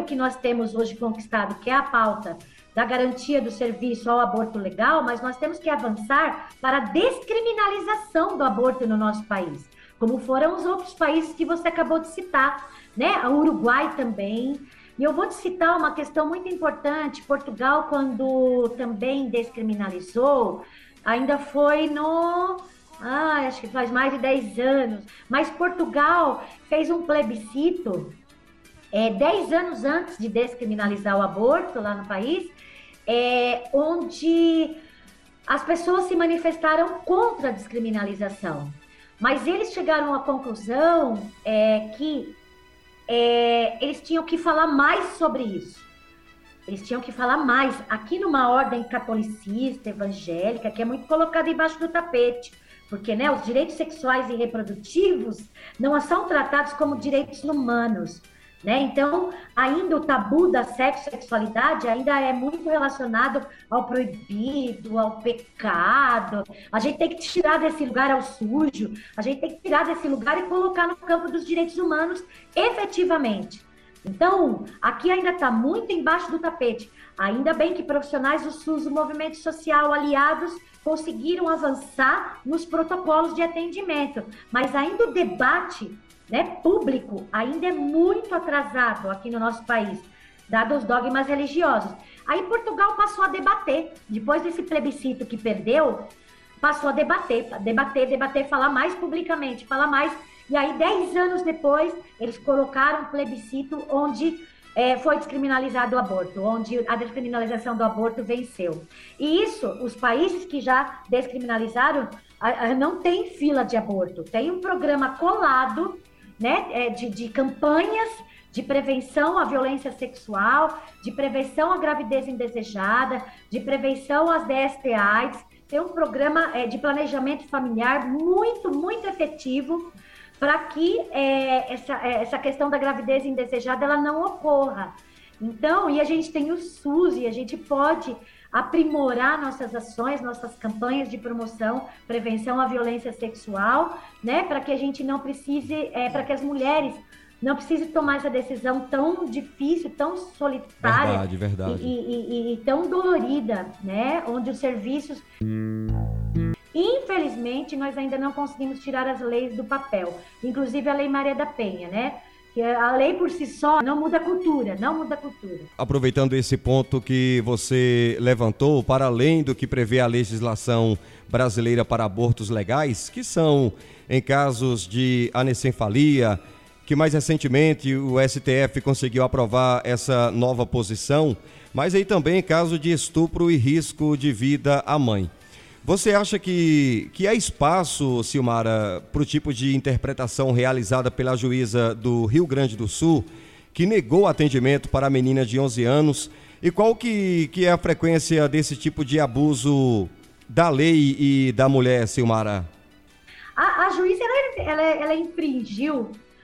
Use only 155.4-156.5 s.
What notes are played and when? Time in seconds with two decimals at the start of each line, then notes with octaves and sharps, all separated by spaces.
155.41 A2
155.89 A1
156.35 A2 E3